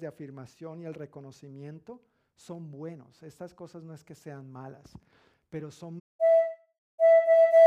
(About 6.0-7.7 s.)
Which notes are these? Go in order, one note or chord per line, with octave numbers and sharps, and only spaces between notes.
E5
E5
E5
E5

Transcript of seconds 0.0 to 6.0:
de afirmación y el reconocimiento son buenos. Estas cosas no es que sean malas, pero son